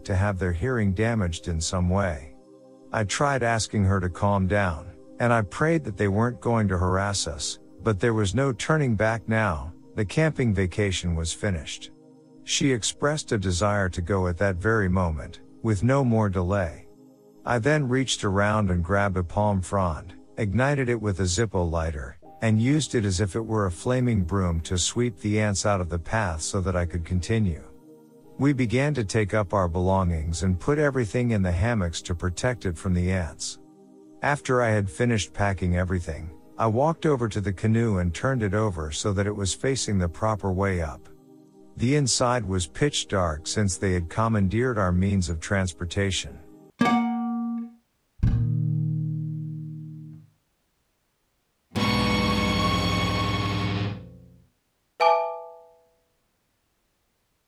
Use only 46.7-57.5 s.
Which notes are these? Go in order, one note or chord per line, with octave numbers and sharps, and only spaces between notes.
A#3 F#5
A#2 D#3
B1 F2 G#2 B2 G3 C#6
B4 E5 G#5 A5 D6